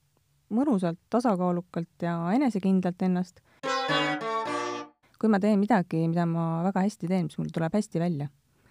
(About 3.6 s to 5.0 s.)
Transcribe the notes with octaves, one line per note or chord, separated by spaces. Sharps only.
C4 A#4 B4
D3 B3 C#4
A3
A#2 D4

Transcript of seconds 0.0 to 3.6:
mõnusalt, tasakaalukalt ja enesekindlalt ennast,